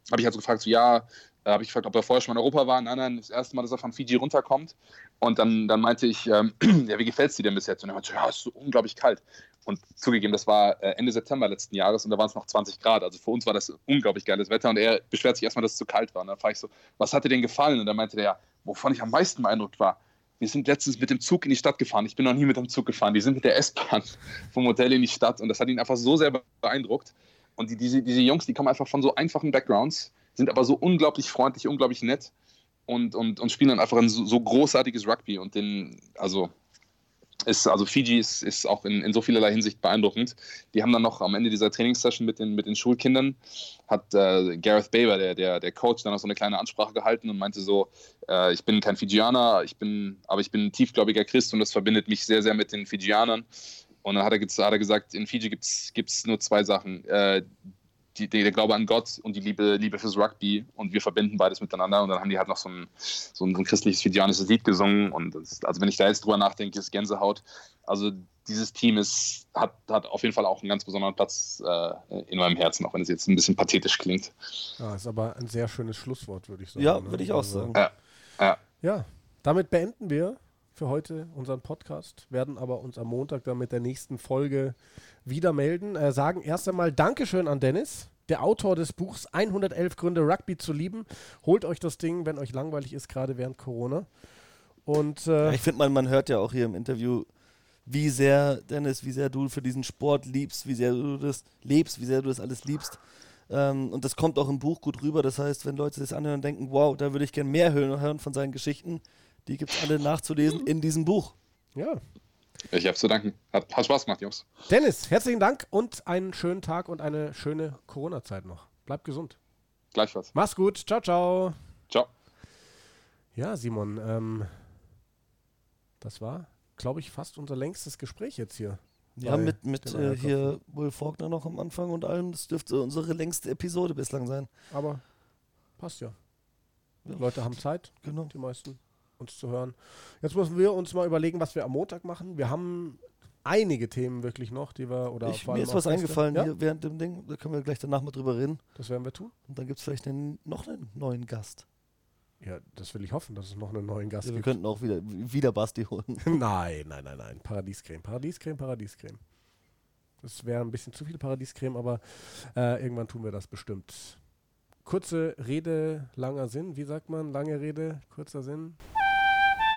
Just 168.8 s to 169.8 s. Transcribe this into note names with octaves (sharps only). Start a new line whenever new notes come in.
A5
G5
A5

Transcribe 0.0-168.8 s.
habe ich also gefragt, so ja, äh, habe ich gefragt, ob er vorher schon mal in Europa war. Nein, nein, das erste Mal, dass er von Fiji runterkommt. Und dann, dann meinte ich, ähm, ja, wie gefällt es dir denn bis jetzt? Und er meinte, ja, es ist so unglaublich kalt. Und zugegeben, das war äh, Ende September letzten Jahres und da waren es noch 20 Grad. Also für uns war das unglaublich geiles Wetter und er beschwert sich erstmal, dass es zu kalt war. Und dann frage ich so, was hat dir denn gefallen? Und dann meinte er, ja, wovon ich am meisten beeindruckt war, wir sind letztens mit dem Zug in die Stadt gefahren. Ich bin noch nie mit dem Zug gefahren. Die sind mit der S-Bahn vom Hotel in die Stadt und das hat ihn einfach so sehr beeindruckt. Und die, diese, diese Jungs, die kommen einfach von so einfachen Backgrounds, sind aber so unglaublich freundlich, unglaublich nett und, und, und spielen dann einfach ein so, so großartiges Rugby. Und den, also ist, also Fiji ist, ist auch in, in so vielerlei Hinsicht beeindruckend. Die haben dann noch am Ende dieser Trainingssession mit den, mit den Schulkindern, hat äh, Gareth Baber, der, der, der Coach, dann noch so eine kleine Ansprache gehalten und meinte so, äh, ich bin kein Fijianer, ich bin, aber ich bin ein tiefgläubiger Christ und das verbindet mich sehr, sehr mit den Fijianern. Und dann hat er, hat er gesagt, in Fiji gibt es nur zwei Sachen. Äh, die, der Glaube an Gott und die Liebe, Liebe fürs Rugby und wir verbinden beides miteinander und dann haben die halt noch so ein, so ein, so ein christliches fijianisches Lied gesungen und das, also wenn ich da jetzt drüber nachdenke, ist Gänsehaut. Also dieses Team ist, hat, hat auf jeden Fall auch einen ganz besonderen Platz äh, in meinem Herzen, auch wenn es jetzt ein bisschen pathetisch klingt. Ja, ist aber ein sehr schönes Schlusswort, würde ich sagen. Ja, ne? würde ich auch also, sagen. Ja, ja. ja, damit beenden wir für heute unseren Podcast, werden aber uns am Montag dann mit der nächsten Folge wieder melden. Äh, sagen erst einmal Dankeschön an Dennis, der Autor des Buchs 111 Gründe Rugby zu lieben. Holt euch das Ding, wenn euch langweilig ist, gerade während Corona. Und äh, ja, ich finde, man, man hört ja auch hier im Interview, wie sehr, Dennis, wie sehr du für diesen Sport liebst, wie sehr du das lebst, wie sehr du das alles liebst. Ähm, und das kommt auch im Buch gut rüber. Das heißt, wenn Leute das anhören und denken, wow, da würde ich gerne mehr hören von seinen Geschichten, die gibt es alle nachzulesen in diesem Buch. Ja. Ich habe zu danken. Hat, hat Spaß gemacht, Jungs. Dennis, herzlichen Dank und einen schönen Tag und eine schöne Corona-Zeit noch. Bleib gesund. Gleichfalls. Mach's gut. Ciao, ciao. Ciao. Ja, Simon, ähm, das war, glaube ich, fast unser längstes Gespräch jetzt hier. Ja, mit, mit äh, hier Will Faulkner noch am Anfang und allem. Das dürfte unsere längste Episode bislang sein. Aber passt ja. ja. Leute haben Zeit. Genau. Die meisten uns zu hören. Jetzt müssen wir uns mal überlegen, was wir am Montag machen. Wir haben einige Themen wirklich noch, die wir oder ich, mir ist was eingefallen ja? hier während dem Ding. Da können wir gleich danach mal drüber reden. Das werden wir tun. Und dann gibt es vielleicht einen, noch einen neuen Gast. Ja, das will ich hoffen, dass es noch einen neuen Gast ja, wir gibt. Wir könnten auch wieder, wieder Basti holen. nein, nein, nein, nein. Paradiescreme, Paradiescreme, Paradiescreme. Das wäre ein bisschen zu viel Paradiescreme, aber äh, irgendwann tun wir das bestimmt kurze Rede, langer Sinn. Wie sagt man? Lange Rede, kurzer Sinn.